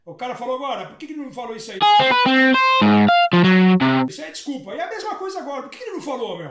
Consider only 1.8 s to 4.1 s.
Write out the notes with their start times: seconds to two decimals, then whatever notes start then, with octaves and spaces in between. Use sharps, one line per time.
1.82 G#4
1.99 C4
2.11 B4
2.26 C4
2.55 C5
2.82 G#2
3.08 F5
3.33 F3
3.44 F#3
3.81 C3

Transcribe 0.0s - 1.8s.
O cara falou agora, por que, ele não falou isso aí?